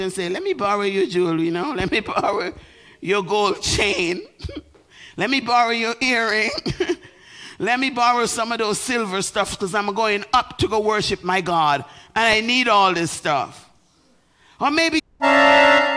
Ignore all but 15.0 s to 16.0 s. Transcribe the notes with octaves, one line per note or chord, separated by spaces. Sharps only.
C#4 D4 E5 F5 A5 A#5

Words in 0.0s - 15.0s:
and said, Let me borrow your jewelry, you know, let me borrow your gold chain, let me borrow your earring, let me borrow some of those silver stuff because I'm going up to go worship my God and I need all this stuff. Or maybe